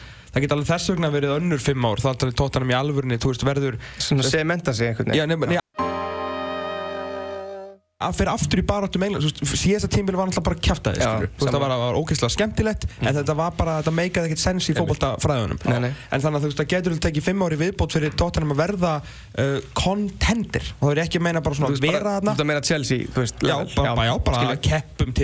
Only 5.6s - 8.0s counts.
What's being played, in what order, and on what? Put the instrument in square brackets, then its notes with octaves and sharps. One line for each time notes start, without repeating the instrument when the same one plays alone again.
[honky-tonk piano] F2 C6 [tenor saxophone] G3 [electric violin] D#5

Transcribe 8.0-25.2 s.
að fyrir aftur í baráttum England, þú veist, síðasta tímbil var alltaf bara kjaftaði, Já, skilur. Þú veist, það var, var ógeðslega skemmtilegt, en þetta var bara, þetta meikaði ekkert sens í nei. En þannig að þú veist, það getur tekið fimm ári viðbót fyrir Tottenham að verða uh, contender. Og það er ekki að meina bara svona að vera þarna. að